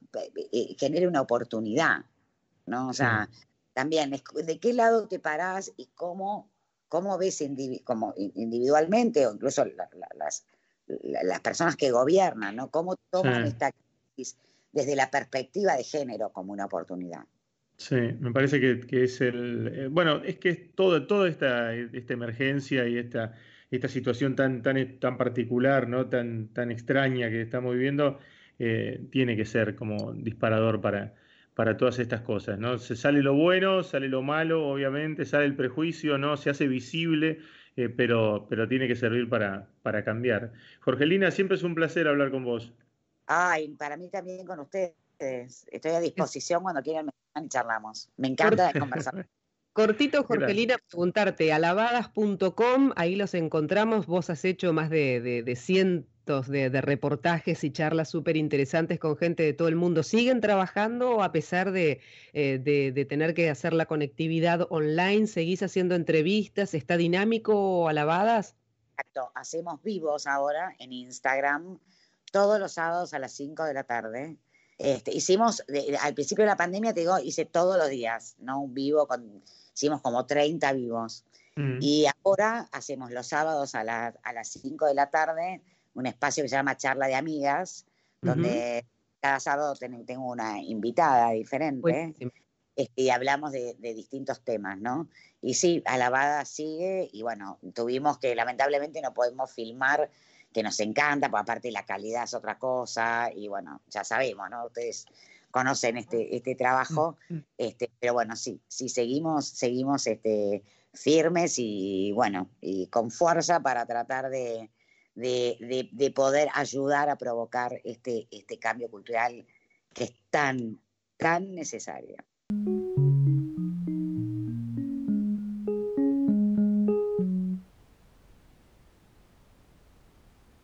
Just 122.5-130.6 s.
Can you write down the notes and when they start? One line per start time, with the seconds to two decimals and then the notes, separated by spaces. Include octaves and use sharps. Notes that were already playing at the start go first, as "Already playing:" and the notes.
Already playing: G#3
122.67 F#4
122.97 C#3
123.27 D#4
123.57 F3
123.87 D#4
124.17 A#2
124.48 A#3
124.77 C#4
125.08 G#3
125.38 G#3
125.68 G#4
125.97 C#4
126.28 G#3
126.58 G#3
126.88 G#4
127.19 F#3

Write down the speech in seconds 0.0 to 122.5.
eh, eh, genere una oportunidad, ¿no? O sea, también, ¿de qué lado te parás y cómo, cómo ves como individualmente, o incluso las, las personas que gobiernan, ¿no? ¿Cómo toman esta crisis desde la perspectiva de género como una oportunidad? Sí, me parece que, es el. Eh, bueno, es que es todo, toda esta, esta emergencia y esta, esta situación tan, tan, tan particular, ¿no? tan, tan extraña que estamos viviendo, eh, tiene que ser como disparador para, para todas estas cosas. ¿no? Se sale lo bueno, sale lo malo, obviamente, sale el prejuicio, ¿no? se hace visible, eh, pero, pero tiene que servir para, para cambiar. Jorgelina, siempre es un placer hablar con vos. Ay, para mí también con ustedes. Estoy a disposición cuando quieran y charlamos. Me encanta conversar. Cortito, Jorgelina, preguntarte, alabadas.com, ahí los encontramos, vos has hecho más de, cientos de, reportajes y charlas súper interesantes con gente de todo el mundo. ¿Siguen trabajando a pesar eh, de, de, tener que hacer la conectividad online? ¿Seguís haciendo entrevistas? ¿Está dinámico Alabadas? Exacto, hacemos vivos ahora en Instagram todos los sábados a las 5 de la tarde este, hicimos, al principio de la pandemia, te digo, hice todos los días, ¿no? Un vivo, con, hicimos como 30 vivos. Mm. Y ahora hacemos los sábados a, a las 5 de la tarde un espacio que se llama Charla de Amigas, donde cada sábado tengo una invitada diferente. Este, y hablamos de, de, distintos temas, ¿no? Y sí, Alabada sigue y bueno, tuvimos que lamentablemente no podemos filmar que nos encanta, porque aparte la calidad es otra cosa, y bueno, ya sabemos, ¿no? Ustedes conocen este, este trabajo, mm, mm. este, pero bueno, sí, sí seguimos, seguimos este, firmes y bueno, y con fuerza para tratar de, poder ayudar a provocar este, este cambio cultural que es tan, tan necesario.